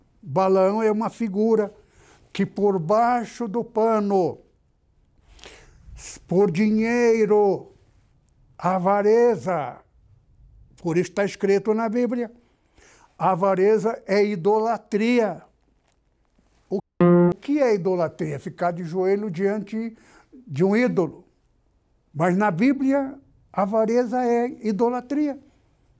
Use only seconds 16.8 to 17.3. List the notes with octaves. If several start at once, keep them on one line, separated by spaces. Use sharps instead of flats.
F3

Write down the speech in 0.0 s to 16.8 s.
Balaão é uma figura que por baixo do pano, por dinheiro, avareza, por isso está escrito na Bíblia, avareza é idolatria. O